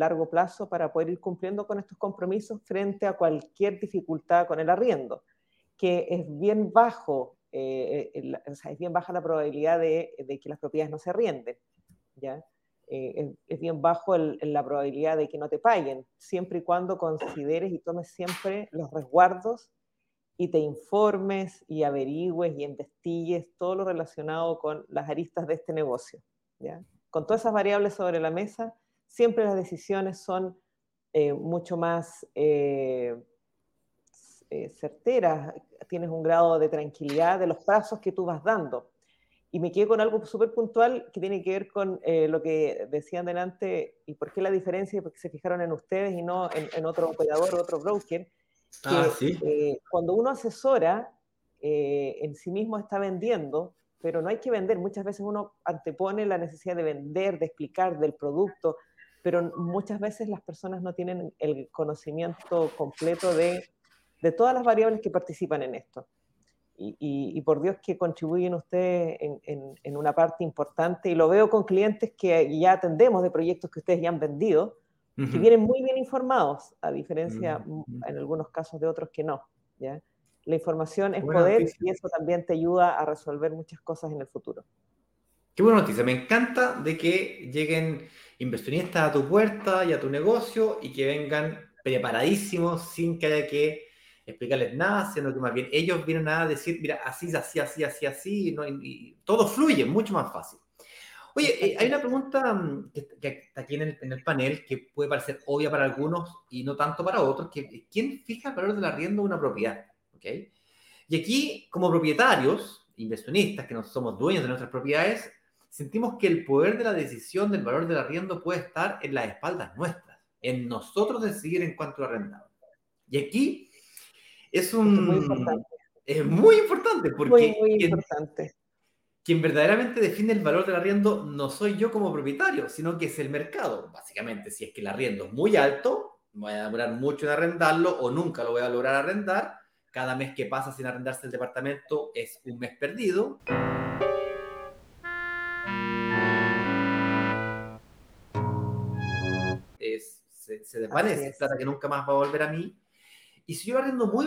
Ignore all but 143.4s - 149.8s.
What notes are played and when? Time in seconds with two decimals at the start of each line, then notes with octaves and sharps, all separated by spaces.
143.47 A1 C3 B4 D#7
144.01 G4 G#4 C#5 D5
145.04 F4
145.65 A#2 G3
146.10 A2 F#4 A5
146.65 A2 C#4 B4
148.35 B1 G#2
148.95 F#2 G#5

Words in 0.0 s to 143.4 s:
largo plazo para poder ir cumpliendo con estos compromisos frente a cualquier dificultad con el arriendo, que es bien bajo eh, eh, es bien baja la probabilidad de, que las propiedades no se rienden, ¿ya? Eh, es, bien bajo la probabilidad de que no te paguen, siempre y cuando consideres y tomes siempre los resguardos y te informes y averigües y investilles todo lo relacionado con las aristas de este negocio. ¿ya? Con todas esas variables sobre la mesa, siempre las decisiones son mucho más eh, certeras, tienes un grado de tranquilidad de los pasos que tú vas dando. Y me quedo con algo súper puntual que tiene que ver con eh, lo que decían delante y por qué la diferencia, porque se fijaron en ustedes y no en, otro operador o otro broker. Ah, eh, cuando uno asesora, en sí mismo está vendiendo, pero no hay que vender. Muchas veces uno antepone la necesidad de vender, de explicar del producto, pero muchas veces las personas no tienen el conocimiento completo de de todas las variables que participan en esto. Y, por Dios que contribuyen ustedes en, una parte importante, y lo veo con clientes que ya atendemos de proyectos que ustedes ya han vendido, que vienen muy bien informados, a diferencia en algunos casos de otros que no. ¿ya? La información es poder y eso también te ayuda a resolver muchas cosas en el futuro. Qué buena noticia, me encanta de que lleguen inversionistas a tu puerta y a tu negocio y que vengan preparadísimos sin que haya que explicarles nada, sino que más bien ellos vienen a decir, mira, así, así, así, así, así, ¿no? y, todo fluye mucho más fácil. Oye, eh, hay una pregunta mm, que, está aquí en el, panel que puede parecer obvia para algunos y no tanto para otros, que ¿quién fija el valor del arriendo de una propiedad? ¿Okay? Y aquí, como propietarios, inversionistas, que no somos dueños de nuestras propiedades, sentimos que el poder de la decisión del valor del arriendo puede estar en las espaldas nuestras, en nosotros decidir en cuanto a arrendado. Y aquí es un... muy importante. Es muy importante porque... Muy, muy importante. Quien, verdaderamente define el valor del arriendo no soy yo como propietario, sino que es el mercado. Básicamente, si es que el arriendo es muy alto, voy a demorar mucho en arrendarlo o nunca lo voy a lograr arrendar. Cada mes que pasa sin arrendarse el departamento es un mes perdido,